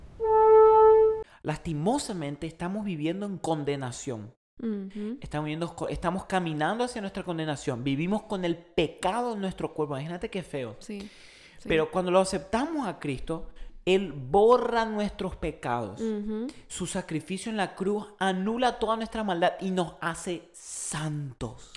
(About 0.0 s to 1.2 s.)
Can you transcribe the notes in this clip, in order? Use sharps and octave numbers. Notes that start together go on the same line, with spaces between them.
A4